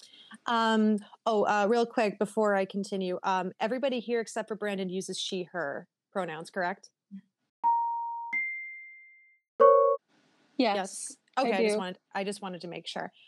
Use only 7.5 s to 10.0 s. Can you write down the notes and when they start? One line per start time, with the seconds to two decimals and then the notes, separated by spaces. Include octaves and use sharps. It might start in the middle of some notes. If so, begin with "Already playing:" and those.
7.64 A#5
8.33 C7
9.60 A#4 C5 C#5 C#6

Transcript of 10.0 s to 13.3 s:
yes. Okay, I, just wanted I just wanted to make sure.